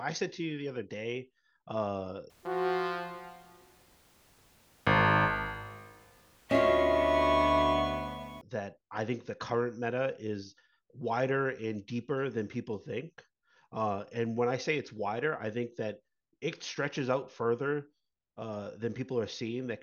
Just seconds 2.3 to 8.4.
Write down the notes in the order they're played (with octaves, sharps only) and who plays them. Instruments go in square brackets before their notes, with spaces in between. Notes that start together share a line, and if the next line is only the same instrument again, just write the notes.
[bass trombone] F3 [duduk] F#4
[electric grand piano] G#1
[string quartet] D2 B3 C#6 [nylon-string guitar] C#4 F4 [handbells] F#4 D#5 [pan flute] E5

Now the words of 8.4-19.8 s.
that i think the current meta is wider and deeper than people think. Uh, and when i say it's wider i think that it stretches out further uh, than people are seeing that